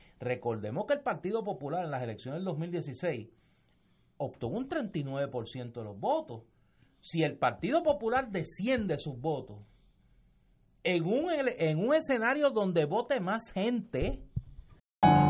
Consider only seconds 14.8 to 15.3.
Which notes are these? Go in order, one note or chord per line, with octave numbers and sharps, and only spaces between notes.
G1 F2 D3 F#5 G#5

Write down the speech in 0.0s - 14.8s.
Recordemos que el Partido Popular en las elecciones del 2016 obtuvo un 39% de los votos. Si el Partido Popular desciende sus votos en un, en un escenario donde vote más gente